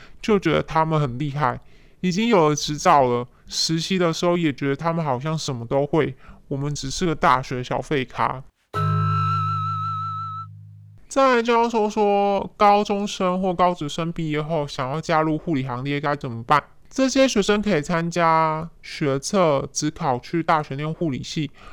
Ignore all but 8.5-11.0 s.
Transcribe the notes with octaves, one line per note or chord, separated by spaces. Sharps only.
G#2 D#3 E6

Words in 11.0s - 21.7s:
再来就要说说高中生或高职生毕业后想要加入护理行列该怎么办？这些学生可以参加学测，只考去大学念护理系，